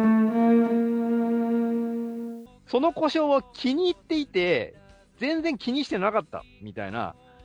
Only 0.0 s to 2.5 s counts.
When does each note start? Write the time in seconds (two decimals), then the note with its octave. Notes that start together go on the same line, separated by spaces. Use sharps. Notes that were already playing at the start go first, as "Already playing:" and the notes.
Already playing: A3
0.31 A#3
0.73 A#3